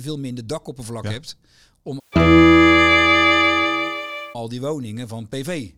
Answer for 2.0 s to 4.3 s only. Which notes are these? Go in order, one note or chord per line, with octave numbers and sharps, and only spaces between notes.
E2 E3 E4 G#4 D5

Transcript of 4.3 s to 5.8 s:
al die woningen van PV